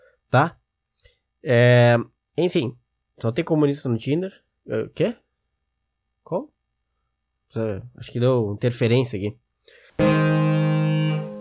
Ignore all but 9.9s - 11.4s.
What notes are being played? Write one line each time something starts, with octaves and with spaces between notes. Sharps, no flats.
D#3 G#3 C5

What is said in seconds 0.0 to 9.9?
Tá? É, enfim, só tem comunista no Tinder. Uh, quê? Qual? Acho que deu interferência aqui.